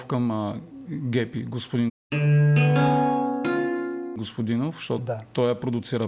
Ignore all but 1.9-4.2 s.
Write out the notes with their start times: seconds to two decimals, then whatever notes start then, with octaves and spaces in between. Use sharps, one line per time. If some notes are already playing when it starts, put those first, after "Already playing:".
2.12 D3
2.56 B3
2.76 C#4
3.45 F4